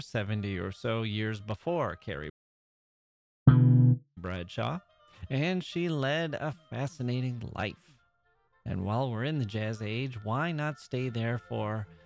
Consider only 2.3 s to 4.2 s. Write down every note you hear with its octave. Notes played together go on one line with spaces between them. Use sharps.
B2 D3 E3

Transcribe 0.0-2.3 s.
70 or so years before Carrie